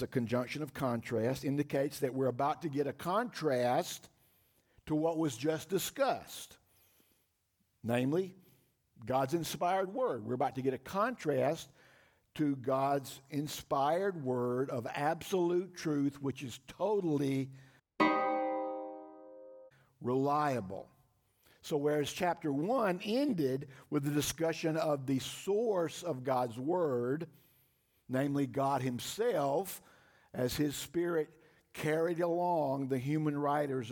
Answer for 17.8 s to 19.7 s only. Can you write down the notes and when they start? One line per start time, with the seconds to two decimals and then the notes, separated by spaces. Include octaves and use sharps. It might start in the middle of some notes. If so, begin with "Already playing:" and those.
18.00 D#4 G4 C5 D#5 B5 C#6